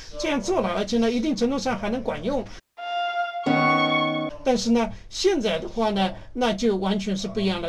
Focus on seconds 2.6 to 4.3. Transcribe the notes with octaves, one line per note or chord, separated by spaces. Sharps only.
F5
D#3 B3 C#4 C#6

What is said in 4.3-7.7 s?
但是呢，现在的话呢，那就完全是不一样了。